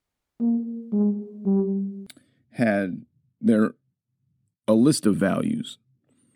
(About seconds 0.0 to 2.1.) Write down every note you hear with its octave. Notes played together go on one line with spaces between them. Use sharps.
A#3
G#3
G3